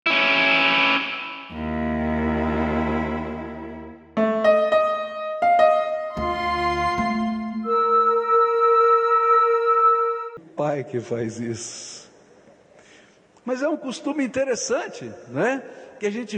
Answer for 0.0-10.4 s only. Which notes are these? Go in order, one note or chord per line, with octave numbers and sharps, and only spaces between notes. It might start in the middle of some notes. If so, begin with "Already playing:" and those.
C#4 E4
D#2 E4
A3
D#5
D#5
F5
D#5
D2 F4 C6
A3
A#4 E6